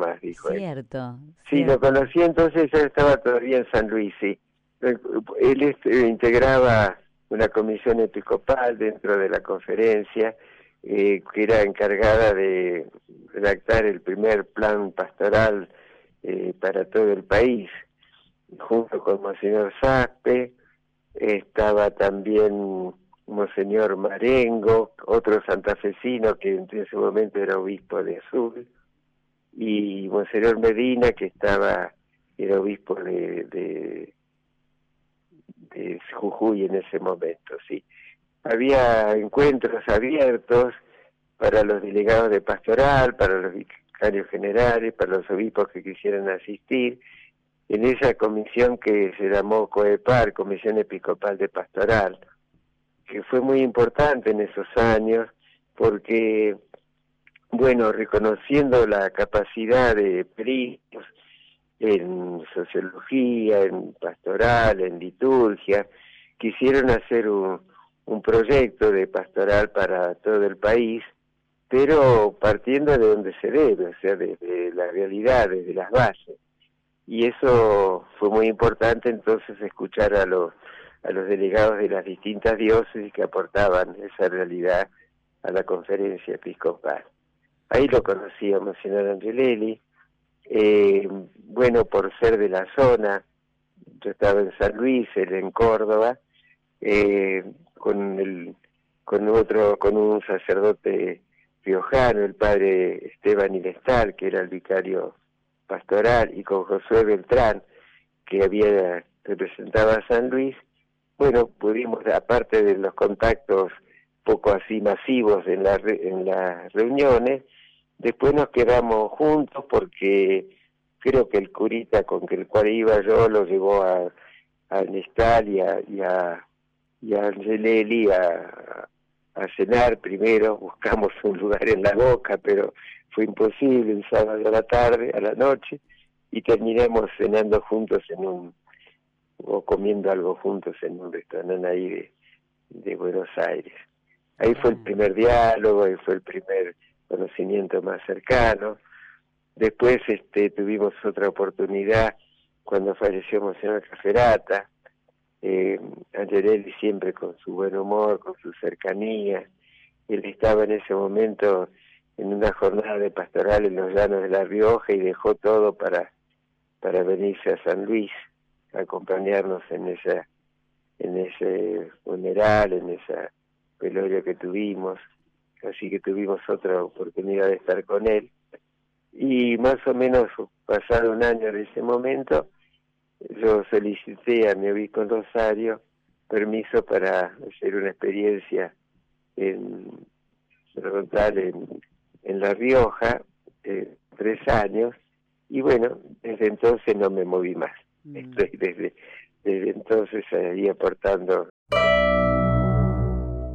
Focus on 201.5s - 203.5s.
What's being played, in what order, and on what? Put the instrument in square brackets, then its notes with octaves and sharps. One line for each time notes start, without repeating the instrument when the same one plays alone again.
[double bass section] B1 [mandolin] D5 E5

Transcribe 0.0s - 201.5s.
más, dijo cierto, Sí, lo conocí entonces, ya estaba todavía en San Luis, sí. Él este, integraba una comisión episcopal dentro de la conferencia eh, que era encargada de redactar el primer plan pastoral eh, para todo el país, junto con Monseñor Saspe, estaba también Monseñor Marengo, otro santafesino que en ese momento era obispo de Azul, y Monseñor Medina, que estaba, era obispo de, de, de Jujuy en ese momento, sí. Había encuentros abiertos para los delegados de pastoral, para los vicarios generales, para los obispos que quisieran asistir, en esa comisión que se llamó COEPAR, Comisión Episcopal de Pastoral, que fue muy importante en esos años porque bueno, reconociendo la capacidad de peritos en sociología, en pastoral, en liturgia, quisieron hacer un, un proyecto de pastoral para todo el país, pero partiendo de donde se debe, o sea, desde la realidad, desde las bases. Y eso fue muy importante entonces escuchar a los, a los delegados de las distintas diócesis que aportaban esa realidad a la conferencia episcopal. Ahí lo conocí a Monseñor Angelelli, eh, bueno, por ser de la zona, yo estaba en San Luis, él en Córdoba, eh, con el con otro con un sacerdote riojano el padre Esteban Ilestal que era el vicario pastoral y con Josué Beltrán que había representado a San Luis bueno pudimos aparte de los contactos poco así masivos en la en las reuniones después nos quedamos juntos porque creo que el curita con el cual iba yo lo llevó a a Nestal y a y a cenar primero, buscamos un lugar en la boca, pero fue imposible el sábado a la tarde, a la noche, y terminamos cenando juntos en un, o comiendo algo juntos en un restaurante ahí de, de Buenos Aires. Ahí fue el ah. primer diálogo, ahí fue el primer conocimiento más cercano. Después este, tuvimos otra oportunidad cuando falleció Monseñor Caferata, eh, Angelelli siempre con su buen humor, con su cercanía. Él estaba en ese momento en una jornada de pastoral en los llanos de La Rioja y dejó todo para, para venirse a San Luis, acompañarnos en esa en ese funeral, en esa velorio que tuvimos, así que tuvimos otra oportunidad de estar con él. Y más o menos pasado un año de ese momento, yo solicité a mi obispo en Rosario permiso para hacer una experiencia en en, en La Rioja, eh, tres años, y bueno, desde entonces no me moví más. Mm. Estoy desde, desde entonces ahí aportando